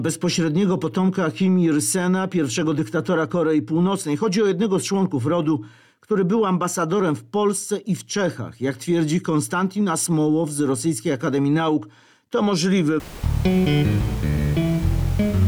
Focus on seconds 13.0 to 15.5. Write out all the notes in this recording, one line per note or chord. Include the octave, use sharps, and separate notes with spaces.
D1
F#3
D3
G#2
A#1
D2
D2
E3
F1
G#3
F#2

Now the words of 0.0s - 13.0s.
bezpośredniego potomka Kim Il-sena, pierwszego dyktatora Korei Północnej. Chodzi o jednego z członków rodu, który był ambasadorem w Polsce i w Czechach. Jak twierdzi Konstantin Asmołow z Rosyjskiej Akademii Nauk, to możliwy